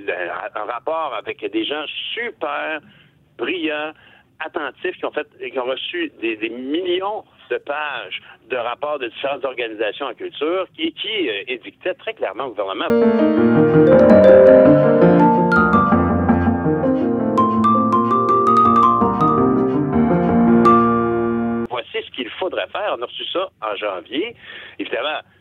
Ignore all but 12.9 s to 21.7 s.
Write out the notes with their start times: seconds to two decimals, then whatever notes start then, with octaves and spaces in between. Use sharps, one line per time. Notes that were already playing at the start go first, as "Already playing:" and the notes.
Already playing: A#3 D5
13.01 A3
13.19 D#4
13.37 A#2
13.55 D#3
13.74 D#3
13.87 F1 C5
13.99 D5
14.10 G2 D#5
14.24 C5
14.28 G3 D5
14.46 C4 D#5
14.65 D3
14.83 A#3
15.01 F3
15.19 A#3 A5
15.38 F3
15.52 F6
15.56 D2 D#6
15.73 G1 D6
15.92 F2
16.10 F2
16.29 F2
16.47 F2
16.64 D#3
16.83 C4
17.01 A#2
17.19 A3
17.37 A2 C6
17.56 A2
17.64 D6
17.74 C4
17.92 A#2 C6
18.10 G3 D6
18.28 G3 D6
18.46 A#2 D#6
18.57 D#6
18.65 A#1 D6
18.76 D6
18.83 A#2 C6
19.01 C2 A#5
19.20 D#3 D#6
19.28 D6
19.37 C3
19.56 G3
19.74 D3
19.93 D#2
20.10 F3
20.29 A#1
20.47 A#2
20.64 A#2 D6